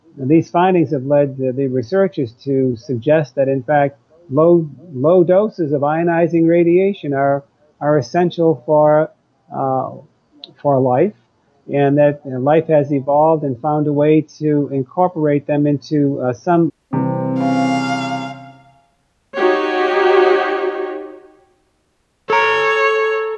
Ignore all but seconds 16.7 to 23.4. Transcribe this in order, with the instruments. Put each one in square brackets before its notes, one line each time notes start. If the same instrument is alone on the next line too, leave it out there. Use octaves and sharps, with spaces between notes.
[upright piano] C3 E3 G3 [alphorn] C4
[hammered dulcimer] C#3 [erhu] F5
[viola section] D#4 F#4 G4 C#5
[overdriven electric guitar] A4 A#5 [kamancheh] C#5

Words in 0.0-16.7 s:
these findings have led the, the, researchers to suggest that in fact low low doses of ionizing radiation are are essential for uh, for life, and that life has evolved and found a way to incorporate them into uh, some